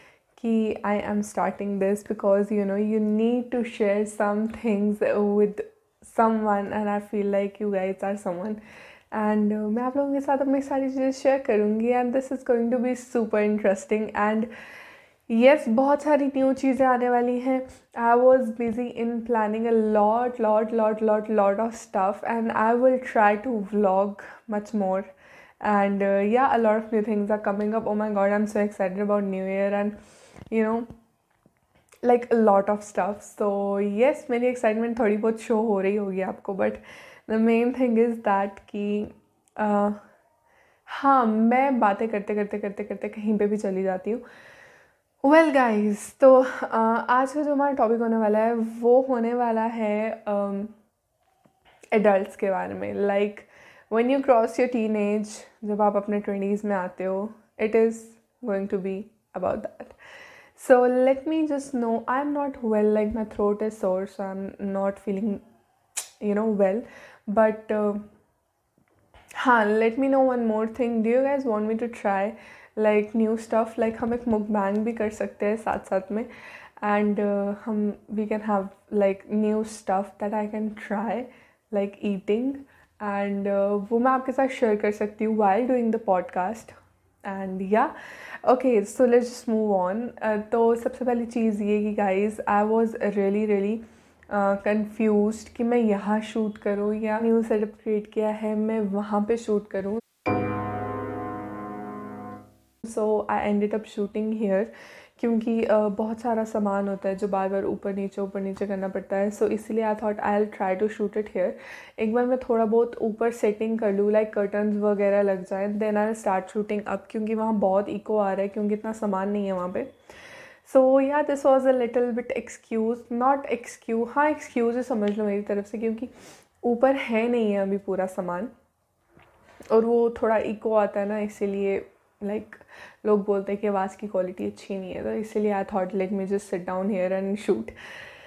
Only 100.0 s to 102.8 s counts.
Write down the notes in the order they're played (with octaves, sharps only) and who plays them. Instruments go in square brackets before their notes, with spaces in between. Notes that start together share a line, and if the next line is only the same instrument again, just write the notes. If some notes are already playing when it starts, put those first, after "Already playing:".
[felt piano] C2 G#2 B3 D7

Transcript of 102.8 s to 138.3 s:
So I ended up shooting here क्योंकि बहुत सारा सामान होता है जो बार बार ऊपर नीचे ऊपर नीचे करना पड़ता है। सो इसलिए I thought I'll try to shoot it here एक बार मैं थोड़ा बहुत ऊपर सेटिंग कर लूँ लाइक कर्टन्स वगैरह लग जाए then I start shooting up क्योंकि वहाँ बहुत इको आ रहा है, क्योंकि इतना सामान नहीं है वहाँ पर so yeah this was a little bit excuse not excuse हाँ एक्सक्यूज ही समझ लो मेरी तरफ़ से, क्योंकि ऊपर है नहीं है अभी पूरा सामान। और वो थोड़ा इको आता है ना, इसीलिए लाइक like, लोग बोलते हैं कि आवाज़ की क्वालिटी अच्छी नहीं है तो इसीलिए I thought let me just sit down here and shoot